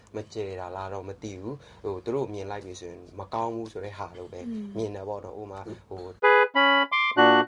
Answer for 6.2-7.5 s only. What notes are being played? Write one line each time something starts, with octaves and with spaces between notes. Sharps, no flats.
G#4 B4
C#4 B5
C6 D6
A#2 D4 F#4 F#6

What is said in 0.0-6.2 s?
မကြဲတာလားတော့မသိဘူးဟိုသူတို့မြင်လိုက်ပြီဆိုရင်မကောင်းဘူးဆိုတဲ့ဟာလို့ပဲမြင်တယ်ပေါ့နော်ဥမာဟို